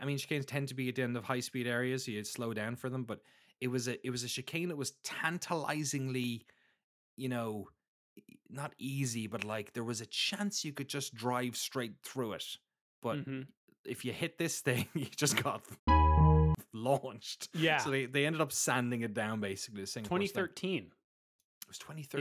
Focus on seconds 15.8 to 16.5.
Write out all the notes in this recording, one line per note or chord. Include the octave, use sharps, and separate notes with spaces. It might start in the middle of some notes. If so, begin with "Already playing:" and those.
D#2 G#5 B5
D#3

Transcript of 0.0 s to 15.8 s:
I mean, chicanes tend to be at the end of high speed areas, so you'd slow down for them. But it was a it was a chicane that was tantalizingly, you know, not easy, but like there was a chance you could just drive straight through it. But Mhm. if you hit this thing, you just got